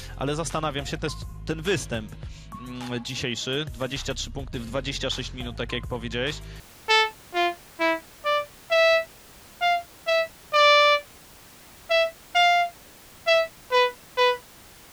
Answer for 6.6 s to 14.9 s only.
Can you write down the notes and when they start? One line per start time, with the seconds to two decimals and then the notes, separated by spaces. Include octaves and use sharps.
6.89 A4
7.34 F4
7.80 E4
8.25 D5
8.71 E5
9.61 F5
10.07 E5
10.53 D5
11.90 E5
12.35 F5
13.27 E5
13.71 B4
14.17 B4